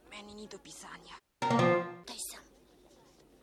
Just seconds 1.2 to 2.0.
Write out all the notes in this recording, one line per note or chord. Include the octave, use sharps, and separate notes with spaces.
A#4
A#3
F3